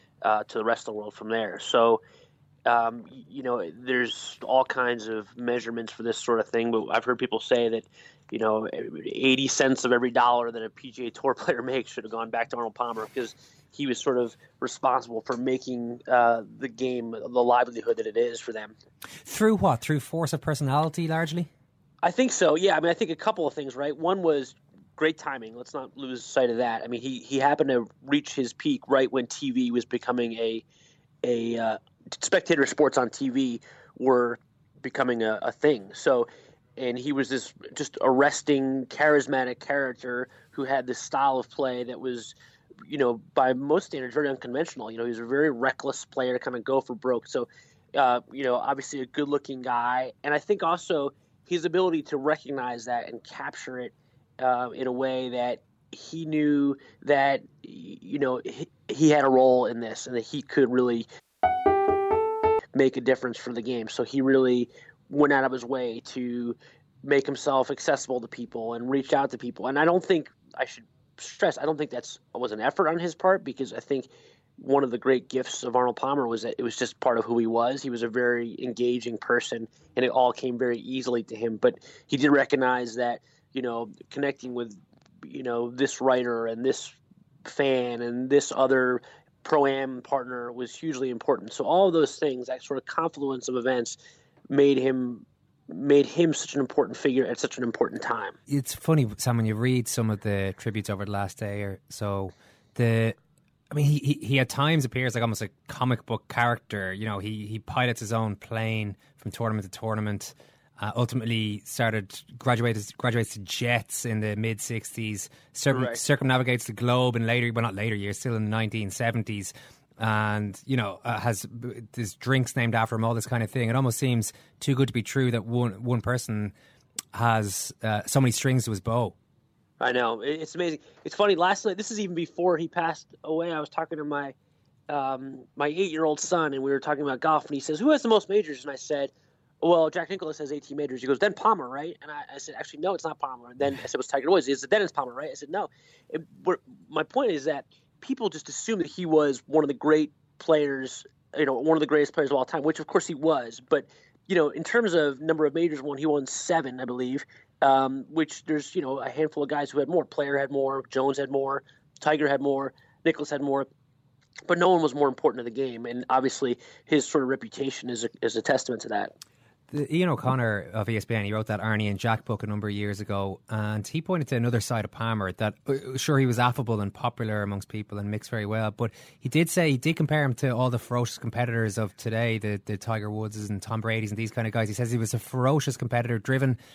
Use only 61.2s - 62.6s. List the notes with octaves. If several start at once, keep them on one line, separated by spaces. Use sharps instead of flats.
F#5
G4
G4
A4
A4